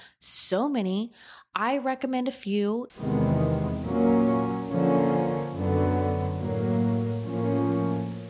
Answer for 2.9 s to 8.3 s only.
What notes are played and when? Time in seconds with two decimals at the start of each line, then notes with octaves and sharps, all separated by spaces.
2.98 E2 C3 D#3 G#3 B3
3.83 A#2 F#3 A#3 C#4
4.68 D3 F3 A#3 C#4
5.54 F#2 D3 F#3 B3
6.39 A2 F#3 A#3
7.24 A2 F3 A#3 C#4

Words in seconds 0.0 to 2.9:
so many. I recommend a few.